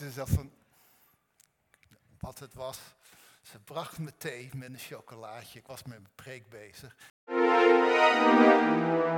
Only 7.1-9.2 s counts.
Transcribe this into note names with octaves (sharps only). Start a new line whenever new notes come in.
C4 F4 A4 A#4
A#4 D#5 F#5 A#5 B5 D#6
A#3 B3 D#4 G4
E3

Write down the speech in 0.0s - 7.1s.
en zegt van wat het was. Ze bracht me thee met een chocolaatje. Ik was met mijn preek bezig